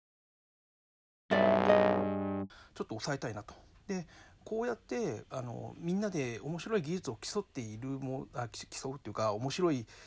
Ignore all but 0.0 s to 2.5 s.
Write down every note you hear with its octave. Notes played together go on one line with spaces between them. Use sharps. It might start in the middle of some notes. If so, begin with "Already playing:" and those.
B1 G2 D5 E5
G#4 D#5